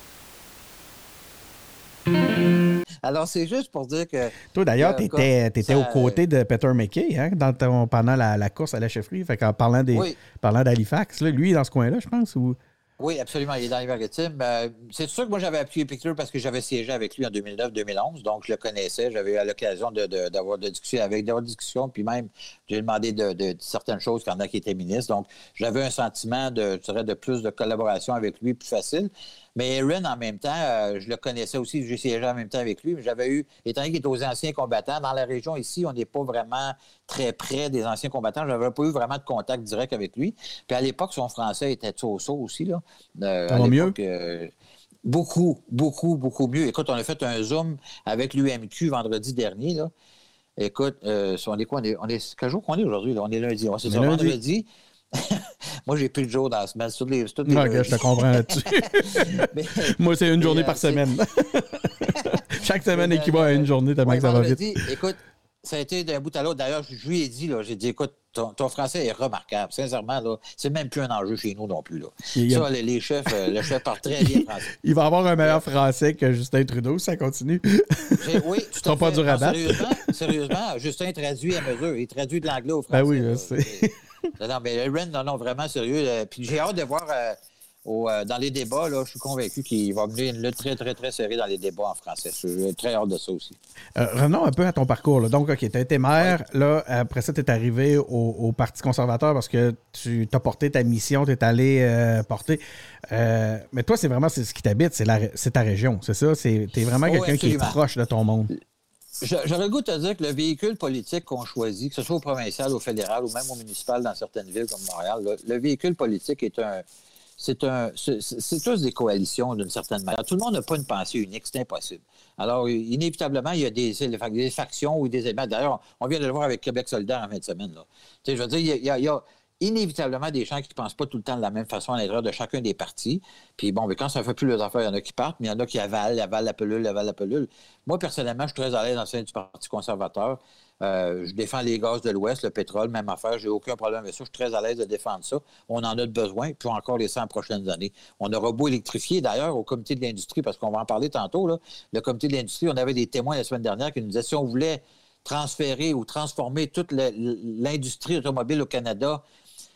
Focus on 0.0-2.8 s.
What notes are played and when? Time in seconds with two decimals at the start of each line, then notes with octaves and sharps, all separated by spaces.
2.07 F3
2.14 D#4
2.21 C4
2.29 A3
2.36 F3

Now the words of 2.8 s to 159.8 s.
Alors, c'est juste pour dire que. Toi, d'ailleurs, tu étais, aux côtés de Peter McKay hein, dans pendant la, course à la chefferie. Fait en parlant d'Halifax, lui, dans ce coin-là, je pense. Ou... Oui, absolument. Il est dans les maritimes. Euh, c'est sûr que moi, j'avais appuyé Peter parce que j'avais siégé avec lui en 2009-2011. Donc, je le connaissais. J'avais eu l'occasion d'avoir de, discuter avec, d'avoir discussion. Puis même, j'ai demandé de, certaines choses quand il était ministre. Donc, j'avais un sentiment de, de plus de collaboration avec lui, plus facile. Mais Aaron, en même temps, euh, je le connaissais aussi, j'ai siégé en même temps avec lui, mais j'avais eu, étant donné qu'il est aux anciens combattants, dans la région ici, on n'est pas vraiment très près des anciens combattants. Je n'avais pas eu vraiment de contact direct avec lui. Puis à l'époque, son français était so-so aussi. Là. Euh, mieux? Euh, beaucoup, beaucoup, beaucoup mieux. Écoute, on a fait un Zoom avec l'UMQ vendredi dernier. Là. Écoute, on est quoi? On est, on est, quel jour qu'on est aujourd'hui? On est lundi. On s'est vendredi. Moi, j'ai plus de jours dans la semaine. Sur les, je te comprends là-dessus. Moi, c'est une journée par semaine. Chaque semaine équivaut à une journée tellement que ça va vite. Écoute, ça a été d'un bout à l'autre. D'ailleurs, je lui ai dit, j'ai dit, écoute, ton, français est remarquable. Sincèrement, là, c'est même plus un enjeu chez nous non plus. Là. Ça, les, chefs, euh, le chef parle très bien français. Il va avoir un meilleur français que Justin Trudeau, ça continue. Oui, tu ne pas du rabat. Sérieusement, sérieusement, Justin traduit à mesure. Il traduit de l'anglais au français. Ben oui, je sais. Non, mais Aaron, non, non, vraiment sérieux. Euh, puis j'ai hâte de voir euh, euh, dans les débats, là, je suis convaincu qu'il va mener une lutte très, très, très serrée dans les débats en français. J'ai très hâte de ça aussi. revenons un peu à ton parcours. Donc, OK, tu as été maire. Là, après ça, tu es arrivé au, Parti conservateur parce que tu as porté ta mission, tu es allé porter. mais toi, c'est vraiment ce qui t'habite, c'est ta région, c'est ça? Tu es vraiment quelqu'un qui est proche de ton monde. J'aurais le goût de te dire que le véhicule politique qu'on choisit, que ce soit au provincial, au fédéral ou même au municipal dans certaines villes comme Montréal, le, véhicule politique est un. C'est un, c'est tous des coalitions d'une certaine manière. Tout le monde n'a pas une pensée unique, c'est impossible. Alors, inévitablement, il y a des, factions ou des éléments. D'ailleurs, on vient de le voir avec Québec solidaire en fin de semaine. Je veux dire, il y a inévitablement des gens qui ne pensent pas tout le temps de la même façon à l'intérieur de chacun des partis. Puis bon, mais quand ça ne fait plus les affaires, il y en a qui partent, mais il y en a qui avalent, avalent la pelule, avalent la pelule. Moi, personnellement, je suis très à l'aise dans le sein du Parti conservateur. Euh, je défends les gaz de l'Ouest, le pétrole, même affaire. J'ai aucun problème avec ça. Je suis très à l'aise de défendre ça. On en a besoin, puis encore les 100 prochaines années. On aura beau électrifier, d'ailleurs, au comité de l'industrie, parce qu'on va en parler tantôt, le comité de l'industrie, on avait des témoins la semaine dernière qui nous disaient si on voulait transférer ou transformer toute l'industrie automobile au Canada